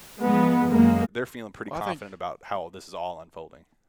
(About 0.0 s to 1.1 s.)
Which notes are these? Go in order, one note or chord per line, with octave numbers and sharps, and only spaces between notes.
G#2 F3 G#3 B3
F#2 D#3 G#3 A#3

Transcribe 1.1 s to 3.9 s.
they're feeling pretty well, confident about how this is all unfolding.